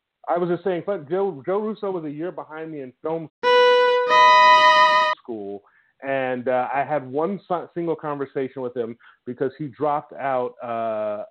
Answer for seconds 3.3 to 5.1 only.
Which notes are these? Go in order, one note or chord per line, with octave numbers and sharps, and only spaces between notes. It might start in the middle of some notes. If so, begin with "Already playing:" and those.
B4
D#5 B5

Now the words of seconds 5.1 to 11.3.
school, and uh, I had one si- single conversation with him because he dropped out uh,